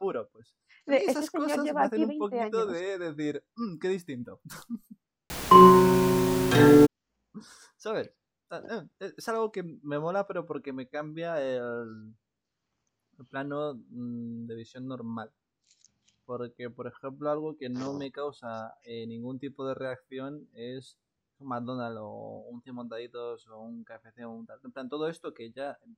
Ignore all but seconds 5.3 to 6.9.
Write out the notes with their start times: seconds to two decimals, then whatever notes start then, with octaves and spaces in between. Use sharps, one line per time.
5.51 C3 F#3 C6
6.51 B2 D3